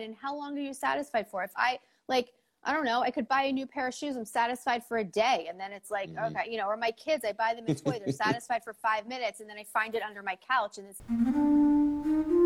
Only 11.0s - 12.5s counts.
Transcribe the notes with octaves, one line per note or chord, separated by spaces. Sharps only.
A#3
A#3
C4
D4
D#4
F4